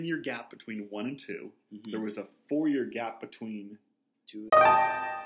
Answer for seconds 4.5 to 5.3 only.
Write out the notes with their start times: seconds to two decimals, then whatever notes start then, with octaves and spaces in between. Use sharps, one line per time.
4.52 D#5
4.57 D#6
4.61 G5
4.65 A5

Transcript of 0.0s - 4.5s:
year gap between one and 2 Mhm. There was a four year gap between two